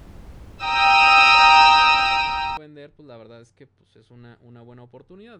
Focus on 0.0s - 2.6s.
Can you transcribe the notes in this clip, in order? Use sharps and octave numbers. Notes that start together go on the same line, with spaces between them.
G5 A#5 D#6 E6